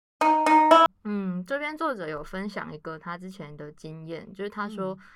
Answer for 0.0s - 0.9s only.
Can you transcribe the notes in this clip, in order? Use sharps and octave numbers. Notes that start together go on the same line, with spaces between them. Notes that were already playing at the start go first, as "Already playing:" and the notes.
D#4
D#4
E4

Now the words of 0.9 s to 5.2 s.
嗯，这边作者有分享一个他之前的经验，就是他说嗯